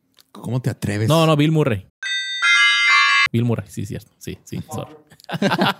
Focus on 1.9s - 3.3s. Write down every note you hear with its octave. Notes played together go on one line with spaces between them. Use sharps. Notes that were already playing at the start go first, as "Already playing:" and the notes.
G6 B6
F6 G6 G#6 C7 D#7
D6 G#6 C7 F#7
F6
C#6 D6 F6 G6 A6 D7
C#6 B6 E7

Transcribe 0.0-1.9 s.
¿Cómo te atreves? No, no, Bill Murray.